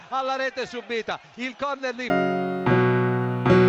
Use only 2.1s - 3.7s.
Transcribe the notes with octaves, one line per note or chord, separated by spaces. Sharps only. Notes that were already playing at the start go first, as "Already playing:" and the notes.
Already playing: C#3 F#3 D#5 F5
B2 F#3
B2 F#3